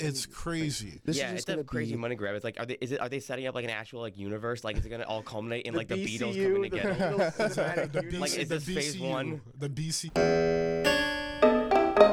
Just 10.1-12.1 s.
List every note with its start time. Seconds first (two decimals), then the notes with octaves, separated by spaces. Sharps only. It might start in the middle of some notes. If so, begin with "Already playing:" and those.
10.16 E2
10.85 D4 C#5
11.42 B3 A4 D#5
11.71 E4 G4
11.97 G#3 D#5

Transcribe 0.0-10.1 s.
It's crazy. This yeah, is it's just a crazy be. money grab. It's like, are they is it are they setting up like an actual like universe? Like, is it gonna all culminate in The like the Beatles coming together? Beatles cinematic The universe. Like, BC is the this phase one? The BCU.